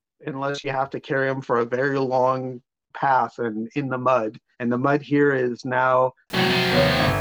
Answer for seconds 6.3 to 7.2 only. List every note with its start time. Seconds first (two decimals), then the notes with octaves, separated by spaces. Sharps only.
6.34 C2 A2 F#3
6.49 C3 F3
6.71 D#2 B3 C#5
7.00 G1 E5